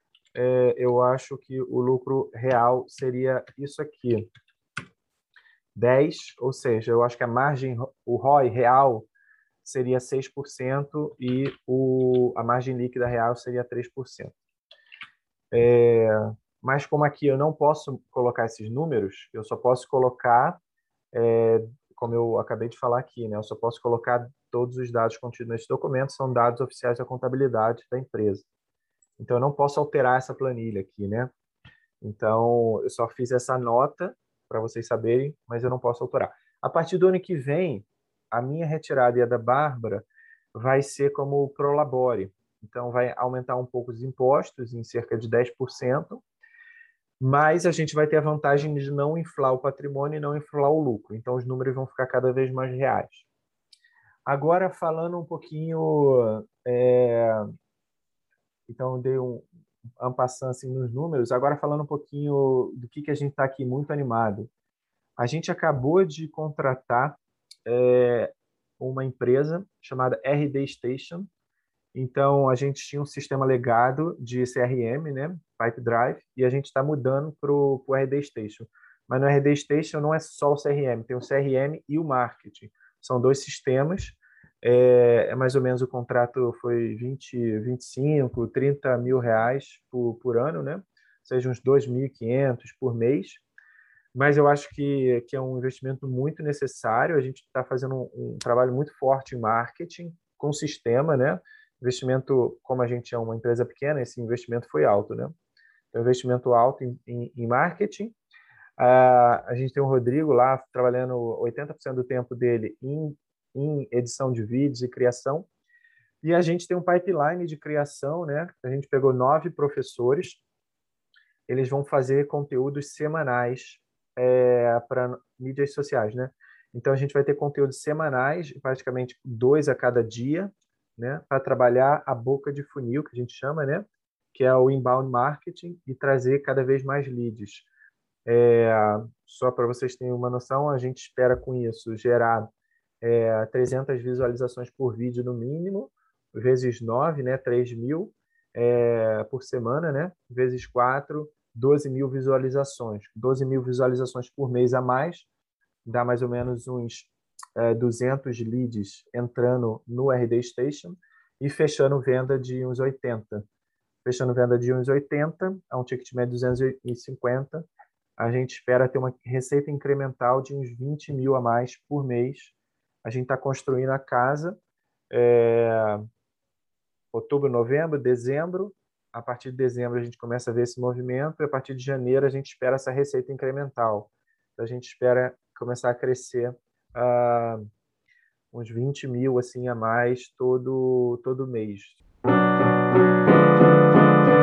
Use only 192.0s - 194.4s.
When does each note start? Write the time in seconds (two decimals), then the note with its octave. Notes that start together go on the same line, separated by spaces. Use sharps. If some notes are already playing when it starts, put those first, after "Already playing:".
192.24 B2 F#3 D4
192.59 B2 F#3 D4
192.92 B2 F#3 D4
193.26 D3 F3 G#3 B3 D4
193.59 D3 F3 G#3 B3 D4
193.94 D3 F3 G#3 B3 D4
194.27 D3 B3 D4